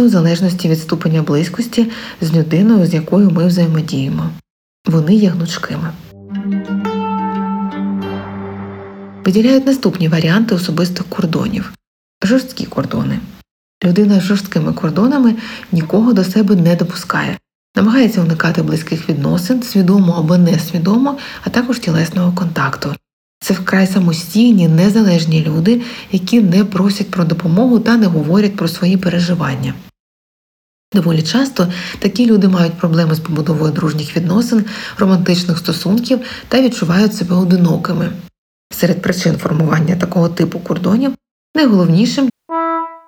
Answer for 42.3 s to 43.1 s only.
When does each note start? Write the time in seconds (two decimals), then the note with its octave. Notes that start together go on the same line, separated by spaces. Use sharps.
42.51 E4